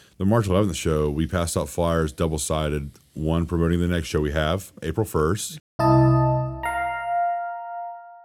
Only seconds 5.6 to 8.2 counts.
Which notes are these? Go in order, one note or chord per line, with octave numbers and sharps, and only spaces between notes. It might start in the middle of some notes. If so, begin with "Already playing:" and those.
C2 E4 D#5 A5
F5 A#5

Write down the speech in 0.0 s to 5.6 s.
The March 11th show, we passed out flyers double sided. One promoting the next show we have April 1st.